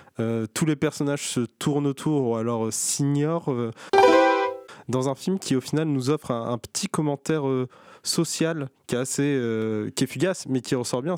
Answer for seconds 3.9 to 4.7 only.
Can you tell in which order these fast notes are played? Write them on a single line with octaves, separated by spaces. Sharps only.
G4 G5 B4 E4 C5